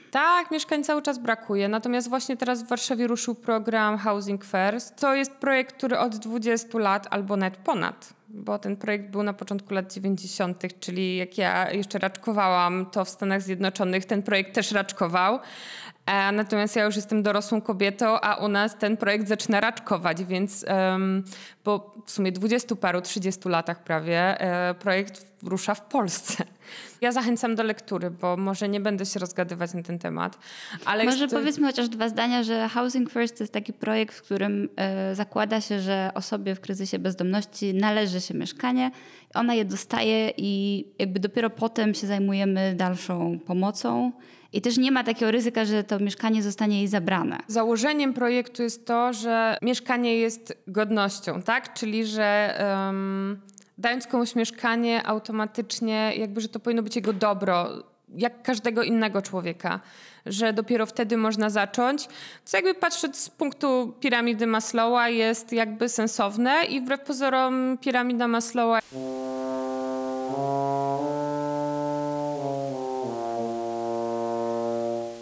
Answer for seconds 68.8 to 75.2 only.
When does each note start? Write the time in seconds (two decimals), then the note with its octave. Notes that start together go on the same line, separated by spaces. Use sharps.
68.93 C3
70.30 C#3
70.99 D3
72.36 C#3
72.70 C3
73.05 A#2
73.39 A#2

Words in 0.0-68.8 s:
Tak, mieszkań cały czas brakuje. Natomiast właśnie teraz w Warszawie ruszył program Housing First. To jest projekt, który od 20 lat albo nawet ponad bo ten projekt był na początku lat 90., czyli jak ja jeszcze raczkowałam, to w Stanach Zjednoczonych ten projekt też raczkował. E, natomiast ja już jestem dorosłą kobietą, a u nas ten projekt zaczyna raczkować, więc po w sumie dwudziestu paru, trzydziestu latach prawie e, projekt rusza w Polsce. Ja zachęcam do lektury, bo może nie będę się rozgadywać na ten temat. Ale może jest... powiedzmy chociaż dwa zdania, że Housing First to jest taki projekt, w którym e, zakłada się, że osobie w kryzysie bezdomności należy się mieszkanie. Ona je dostaje i jakby dopiero potem się zajmujemy dalszą pomocą. I też nie ma takiego ryzyka, że to mieszkanie zostanie jej zabrane. Założeniem projektu jest to, że mieszkanie jest godnością, tak? Czyli, że um, dając komuś mieszkanie automatycznie, jakby, że to powinno być jego dobro, jak każdego innego człowieka, że dopiero wtedy można zacząć, co jakby patrząc z punktu piramidy Maslowa jest jakby sensowne i wbrew pozorom piramida Maslowa,